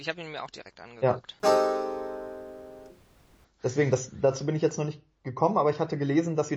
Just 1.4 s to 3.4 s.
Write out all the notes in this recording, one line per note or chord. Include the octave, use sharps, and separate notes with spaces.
G#3 C4 D#4 G4 A4 C5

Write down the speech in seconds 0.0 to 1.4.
Ich habe ihn mir auch direkt angeguckt. Ja,